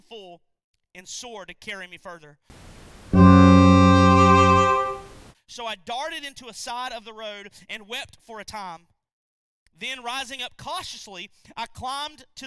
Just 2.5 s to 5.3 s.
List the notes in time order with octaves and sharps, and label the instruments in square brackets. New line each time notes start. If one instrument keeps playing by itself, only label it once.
[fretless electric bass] F#2 [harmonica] G4 C5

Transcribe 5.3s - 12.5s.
So I darted into a side of the road and wept for a time. Then, rising up cautiously, I climbed to